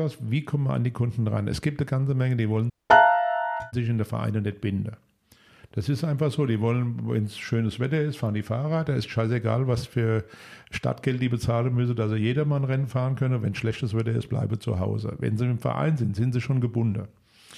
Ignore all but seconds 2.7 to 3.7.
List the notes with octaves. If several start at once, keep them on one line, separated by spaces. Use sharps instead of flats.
E5 F5 A5 A#5 F#6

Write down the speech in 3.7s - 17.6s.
sich in der Vereine nicht binden. Das ist einfach so, die wollen, wenn es schönes Wetter ist, fahren die Fahrrad, da ist scheißegal, was für Stadtgeld die bezahlen müssen, dass sie jedermann Rennen fahren können. Wenn schlechtes Wetter ist, bleibe zu Hause. Wenn sie im Verein sind, sind sie schon gebunden.